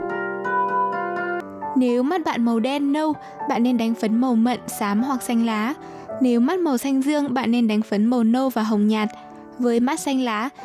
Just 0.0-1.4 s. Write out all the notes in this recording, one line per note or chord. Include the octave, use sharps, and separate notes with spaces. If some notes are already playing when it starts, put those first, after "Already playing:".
Already playing: C3 G3 F4
A#4
B4
B4
F4
F4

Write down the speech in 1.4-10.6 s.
Nếu mắt bạn màu đen nâu, bạn nên đánh phấn màu mận, xám hoặc xanh lá. Nếu mắt màu xanh dương, bạn nên đánh phấn màu nâu và hồng nhạt. Với mắt xanh lá,